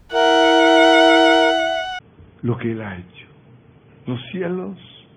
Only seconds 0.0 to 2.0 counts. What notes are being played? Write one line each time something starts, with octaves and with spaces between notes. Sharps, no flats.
E4 A#4 E5 F#5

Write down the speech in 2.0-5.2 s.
lo que Él ha hecho. Los cielos,